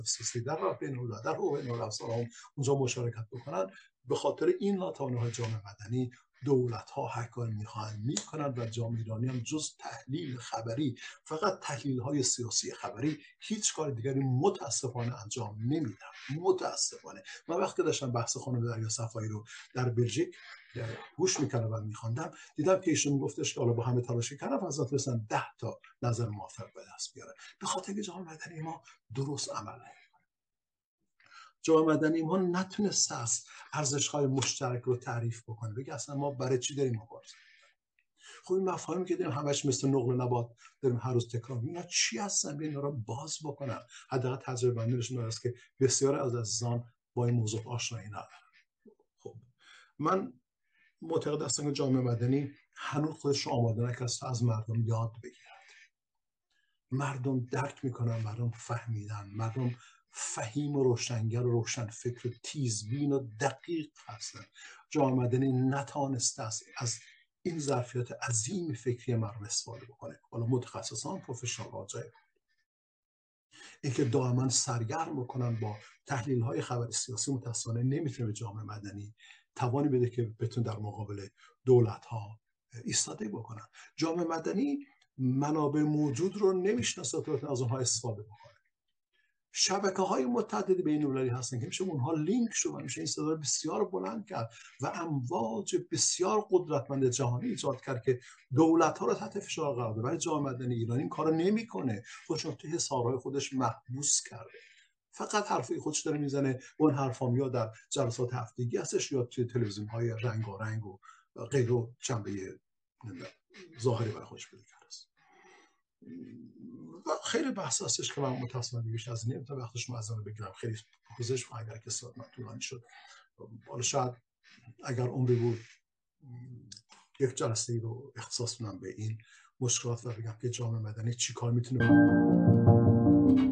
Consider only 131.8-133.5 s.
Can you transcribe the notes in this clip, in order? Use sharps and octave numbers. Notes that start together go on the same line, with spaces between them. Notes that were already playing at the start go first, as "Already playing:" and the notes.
Already playing: A#2 G6
A#1
A#1
F3
A#2
A#2
A#2
A#1
C2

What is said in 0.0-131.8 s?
سیاسی در راه بین در حوزه هم اونجا مشارکت بکنن. به خاطر این ناتوانی جامعه مدنی دولت ها هر کار می‌خواهند می‌کنند و جامعه ایرانی هم جز تحلیل خبری فقط تحلیل های سیاسی خبری هیچ کار دیگری متاسفانه انجام نمیدن. متاسفانه. من وقتی داشتم بحث خانم دریا صفایی رو در بلژیک گوش می‌کردم و میخواندم دیدم که ایشون گفتش که حالا با همه تلاش کردن از رسن ده تا نظر موافق به دست بیارن به خاطر که جامعه مدنی ما درست عمل جامعه مدنی ما نتونست است ارزش های مشترک رو تعریف بکنه. بگه اصلا ما برای چی داریم مبارزه خب این مفاهیمی که داریم همش مثل نقل نبات داریم هر روز تکرار اینا چی هستن؟ بیاین رو باز بکنن. حداقل تجربه بندی نشون است که بسیار از عزیزان با این موضوع آشنایی ندارن خب من معتقد هستم که جامعه مدنی هنوز خودش رو آماده نکرده از مردم یاد بگیرد. مردم درک می‌کنن مردم فهمیدن مردم فهیم و روشنگر و روشن فکر و تیزبین و دقیق هستن. جامعه مدنی نتانسته است از این ظرفیت عظیم فکری مردم استفاده بکنه. حالا متخصصان پروفشنال جای اینکه دائما سرگرم بکنن با تحلیل های خبر سیاسی متاسفانه نمی‌تونه به جامعه مدنی توانی بده که بتون در مقابل دولت ها ایستاده بکنن جامعه مدنی منابع موجود رو نمی‌شناسه تا از اونها استفاده بکنه. شبکه های متعدد بین المللی هستن که میشه اونها لینک شد و میشه این صدا بسیار بلند کرد و امواج بسیار قدرتمند جهانی ایجاد کرد که دولت ها رو تحت فشار قرار بده ولی جامعه مدنی ایران این کارو نمی‌کنه. خودش توی حصارهای خودش محبوس کرده. فقط حرفی خودش داره می‌زنه. اون حرفام یا در جلسات هفتگی هستش یا توی تلویزیون های رنگ و غیر و جنبه ظاهری برای خودش پیدا کرده است خیلی بحث هستش که من متاسفانه دیگه از نمی‌تونم وقتش رو بگیرم. خیلی پوزش اگر که ساعت من طولانی شد. حالا شاید اگر عمری بود یک جلسه ای رو اختصاص بدم به این مشکلات و بگم که جامعه مدنی چی کار می‌تونه